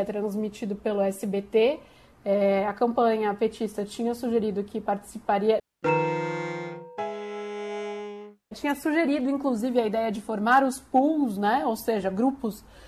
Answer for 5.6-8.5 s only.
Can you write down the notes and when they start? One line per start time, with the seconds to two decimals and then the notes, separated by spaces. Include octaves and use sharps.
5.84 D#3 F3 B4 A#5 E7
6.98 G#3 E5 G#5